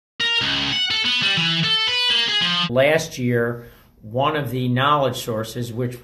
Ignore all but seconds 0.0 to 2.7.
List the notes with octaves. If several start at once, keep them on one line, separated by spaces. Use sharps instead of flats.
A#4
C#2
F#5
A4
B3
G3
E3
A4
B4
A#3
G#4
F3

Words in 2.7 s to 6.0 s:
last year, one of the knowledge sources, which